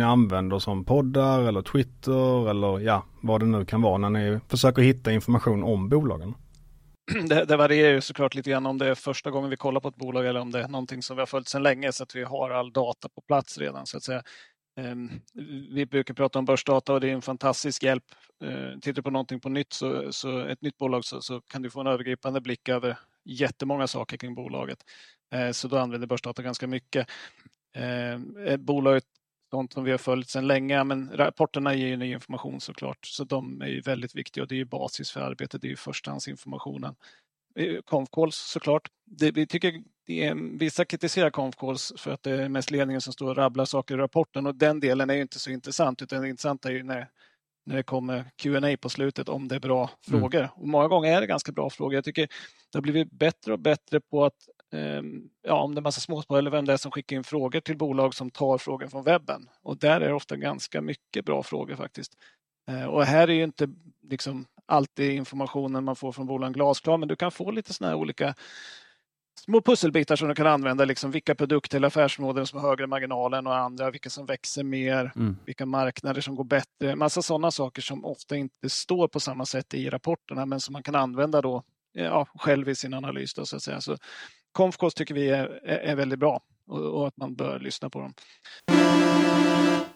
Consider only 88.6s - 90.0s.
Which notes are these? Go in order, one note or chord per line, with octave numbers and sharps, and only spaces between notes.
F3 D4 E4